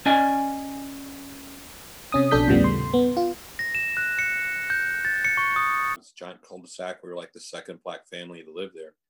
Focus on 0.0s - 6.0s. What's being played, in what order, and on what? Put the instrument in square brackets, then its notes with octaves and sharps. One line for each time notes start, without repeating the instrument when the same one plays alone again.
[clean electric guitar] C#4 D5 D#5 G#5
[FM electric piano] C3 C#4 D#6
A#1 B2 D4 A4 G6 B6
D#2 A2 C#3 F3 G3 B3
C6
B3
F4
[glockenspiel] A#6
E7
F#6
C#7
G6
A6
C#7
C#6
D#6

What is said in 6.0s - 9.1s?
It's a giant cul-de-sac. We were like the second black family to live there.